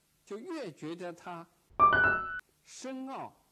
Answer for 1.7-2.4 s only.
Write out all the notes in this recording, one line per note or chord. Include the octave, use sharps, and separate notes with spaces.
D6
F#6
E6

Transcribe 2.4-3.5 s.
深奥